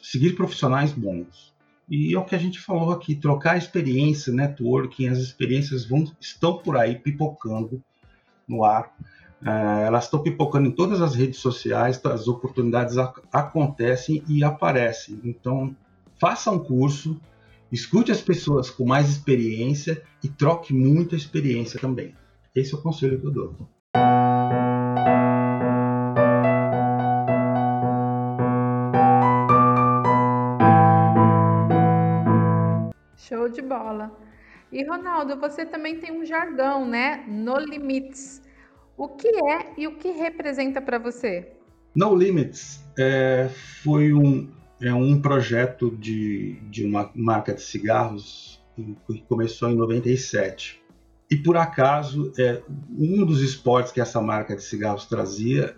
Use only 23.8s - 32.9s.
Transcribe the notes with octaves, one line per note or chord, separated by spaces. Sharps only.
B2 F#5
B2
F#5
B2 E5
B2
B2 D5
E5
B2 F#5
F#5
B2 E5
F#5
B2
B2
B2 G5
B5
B2 D6
D6
B2 B5
A2 E3 G5
A2 E3
A2 E3 F#5
A2 E3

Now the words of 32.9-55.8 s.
Show de bola. E Ronaldo, você também tem um jargão, né? No Limites. O que é e o que representa para você? No Limits é, foi um, é um projeto de, de uma marca de cigarros que começou em 97. E por acaso, é, um dos esportes que essa marca de cigarros trazia